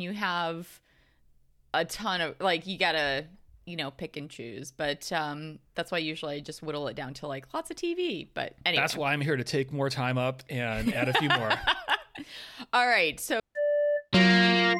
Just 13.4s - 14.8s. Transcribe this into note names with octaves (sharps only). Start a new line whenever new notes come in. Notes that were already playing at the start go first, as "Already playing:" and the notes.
D5
F#3 A#3 F4 F5 A#6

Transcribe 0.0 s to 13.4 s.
you have a ton of like, you gotta you know pick and choose. But um that's why usually I just whittle it down to like lots of TV. But anyway, That's why I'm here to take more time up and add a few more. All right, so